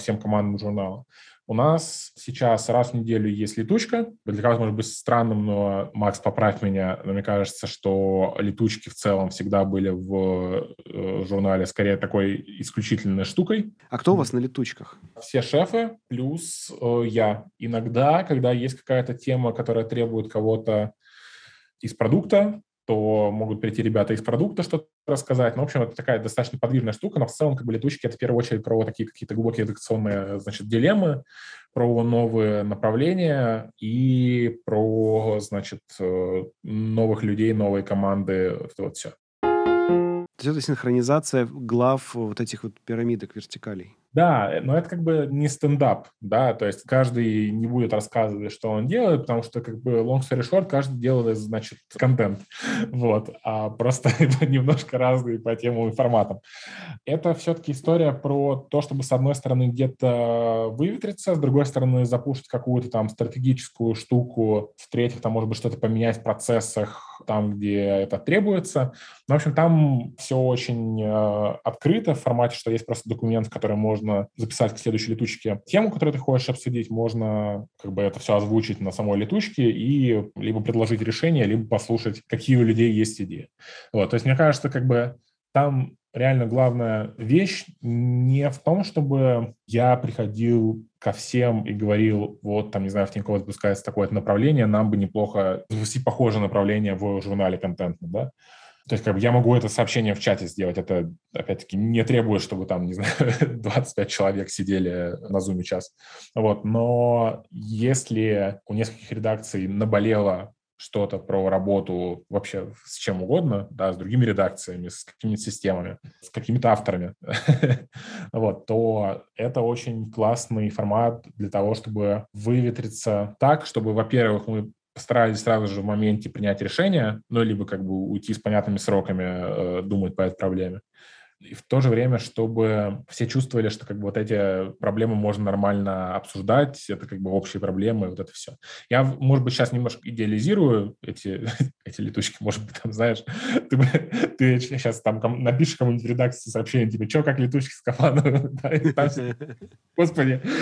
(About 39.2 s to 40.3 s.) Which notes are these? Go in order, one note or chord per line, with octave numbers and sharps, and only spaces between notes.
F4 G#4
F4
F3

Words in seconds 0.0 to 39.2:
всем командам журнала. У нас сейчас раз в неделю есть летучка. Для кого-то может быть странным, но, Макс, поправь меня, но мне кажется, что летучки в целом всегда были в э, журнале скорее такой исключительной штукой. А кто у вас на летучках? Все шефы плюс э, я. Иногда, когда есть какая-то тема, которая требует кого-то из продукта, то могут прийти ребята из продукта что-то рассказать. Ну, в общем, это такая достаточно подвижная штука, но в целом как бы летучки— это в первую очередь про такие какие-то глубокие редакционные, значит, дилеммы, про новые направления и про, значит, э, новых людей, новые команды, это вот все.